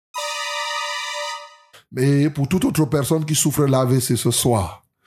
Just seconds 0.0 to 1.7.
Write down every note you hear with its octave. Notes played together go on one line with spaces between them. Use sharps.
D5 A#5 B5 D#6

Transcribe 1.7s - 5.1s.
mais pour toute autre personne qui souffre l'AVC ce soir.